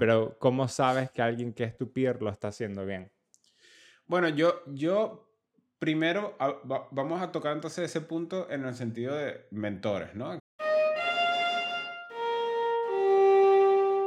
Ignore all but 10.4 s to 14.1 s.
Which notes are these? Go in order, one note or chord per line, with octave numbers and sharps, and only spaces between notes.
D#5
F5
A#4
G4